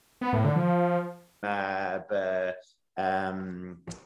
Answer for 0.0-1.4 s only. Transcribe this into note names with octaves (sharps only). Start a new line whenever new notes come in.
B3
A2
D3
F3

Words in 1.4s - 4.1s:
uh, ב... um,